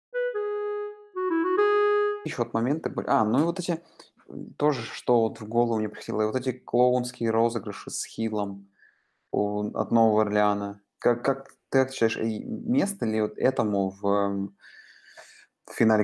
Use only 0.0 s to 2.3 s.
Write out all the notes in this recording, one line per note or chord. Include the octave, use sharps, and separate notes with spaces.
B4
G#4
F#4
E4
F#4
G#4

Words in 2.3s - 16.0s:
еще вот моменты были. А, ну и вот эти, тоже, что вот в голову мне приходило, вот эти клоунские розыгрыши с Хилом у, от Нового Орлеана. Как, как ты как считаешь, место ли вот этому в, в финале